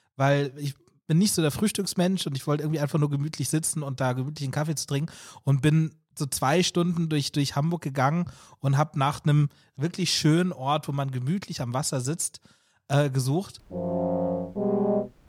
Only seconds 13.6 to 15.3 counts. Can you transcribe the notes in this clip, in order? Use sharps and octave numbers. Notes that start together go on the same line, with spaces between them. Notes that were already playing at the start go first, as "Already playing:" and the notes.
F#2 F3
B2 G3 G#3